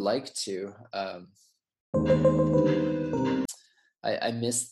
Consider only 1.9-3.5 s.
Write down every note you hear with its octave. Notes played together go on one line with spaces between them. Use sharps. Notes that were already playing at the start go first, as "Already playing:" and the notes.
D#2 D#3 G#3 B3 D#4 C5
C5
C5
C5
D3 G3 B3 D#4 G4 B4
B2 G3 C4 A#4